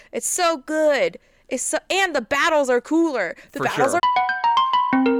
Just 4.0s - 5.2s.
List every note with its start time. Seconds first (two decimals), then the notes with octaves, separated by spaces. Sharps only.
4.03 B5
4.16 F#5
4.29 G6
4.44 A#5
4.57 C6
4.73 B5
4.93 C4
5.06 A#4